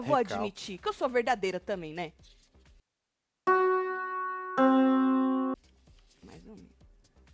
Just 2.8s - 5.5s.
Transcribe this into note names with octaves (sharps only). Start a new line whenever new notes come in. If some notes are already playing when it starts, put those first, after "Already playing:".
F#4
C4